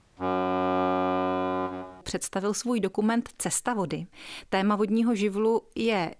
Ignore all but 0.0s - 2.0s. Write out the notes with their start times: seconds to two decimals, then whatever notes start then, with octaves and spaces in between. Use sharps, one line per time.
0.19 F#2
1.70 F#2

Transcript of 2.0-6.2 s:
představil svůj dokument Cesta vody. Téma vodního živlu je